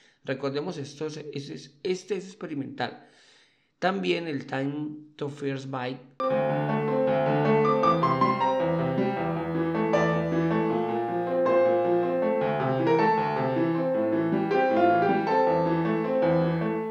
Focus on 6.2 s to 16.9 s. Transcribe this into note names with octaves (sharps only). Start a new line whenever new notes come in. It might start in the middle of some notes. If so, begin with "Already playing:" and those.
Already playing: C4 D6
D2
D3
A3
C4
D2
D3
A3
C4 D6
E2 D6
C3 C6
G3 C6
C4 A#5
E2
C3
G3
E2
E2
E3
A3
E2 D5
E2
E3
A3
A#2
A#2
F3
C4
A#2 C5
A#2
F3
C4
A3
D2
C3
E3
A#4
A3 A4
D2
C3
E3
C4
A2
E3
G3
C4 G4
A2
F4
E3
G4
G3
C4 A4
E2
E3
A3
C4
E2
E3
A3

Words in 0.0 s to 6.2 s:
Recordemos, esto este es experimental. También el Time to First Byte,